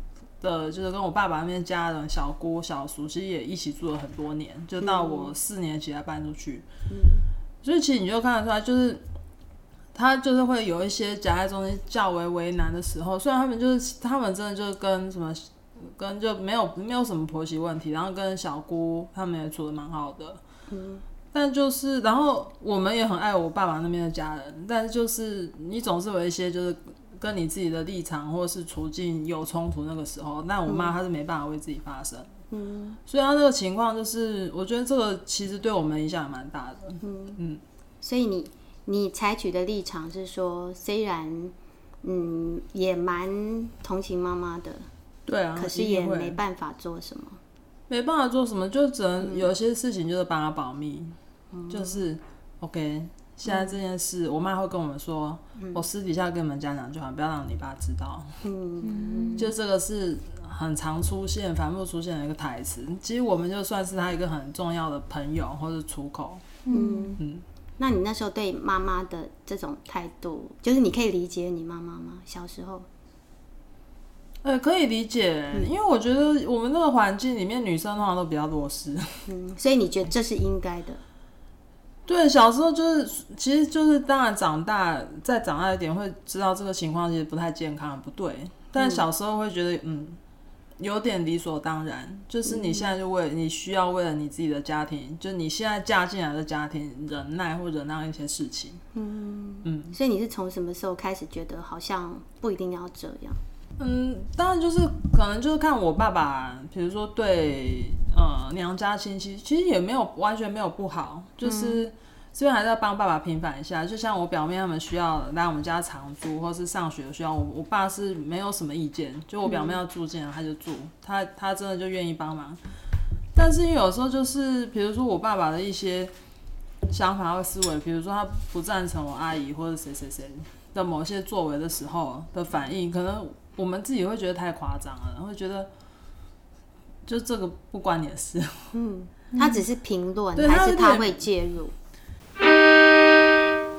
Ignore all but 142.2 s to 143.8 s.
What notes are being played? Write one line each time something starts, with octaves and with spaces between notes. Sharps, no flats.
D#4 G4